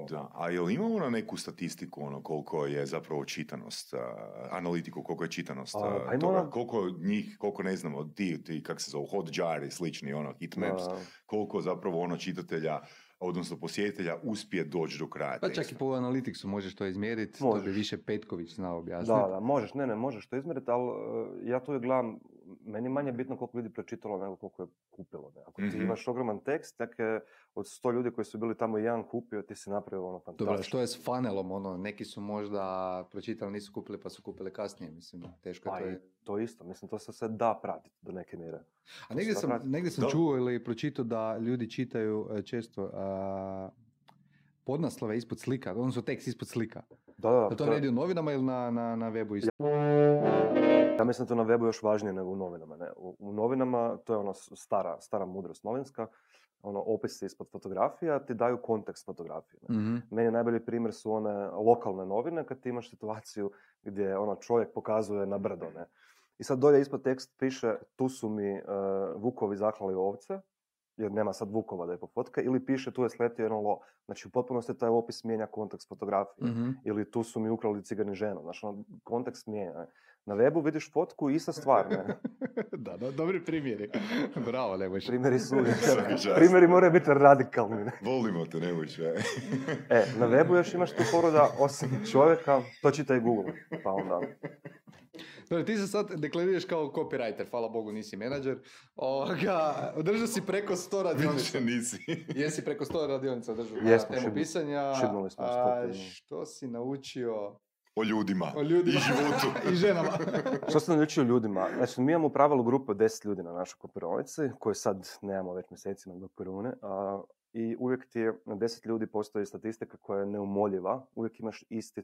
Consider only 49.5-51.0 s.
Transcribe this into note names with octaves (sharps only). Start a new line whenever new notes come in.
D3
A2 D3 F3 G3 A3
D2 A#2 C4 D#4 D5 D#5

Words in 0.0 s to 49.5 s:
Da, a jel ima ona neku statistiku, ono, koliko je zapravo čitanost, uh, analitiku, koliko je čitanost A, uh, toga, ona- koliko njih, koliko ne znamo, ti, ti kak se zove, Hotjar i slični, ono, Hitmaps, Da. koliko zapravo ono čitatelja, odnosno posjetitelja, uspije doći do kraja Pa čak i po Analyticsu možeš to izmjeriti, to bi više Petković znao objasniti. Da, da, možeš, ne, ne, možeš to izmjeriti, ali uh, ja to uvijek gledam, meni je manje bitno koliko ljudi pročitalo nego koliko je kupilo. Ne? Ako ti Mhm. imaš ogroman tekst, dakle, od sto ljudi koji su bili tamo jedan kupio, ti si napravio ono fantastično. Dobro, što je s funnelom, ono, neki su možda pročitali, nisu kupili, pa su kupili kasnije, mislim, teško Pa je to. je. To isto, mislim, to se sve da pratiti do neke mjere. A negdje sam, negdje sam čuo ili pročitao da ljudi čitaju e, često a, podnaslove ispod slika, odnosno tekst ispod slika. Da, da, Da to radi u novinama ili na, na, na webu isto?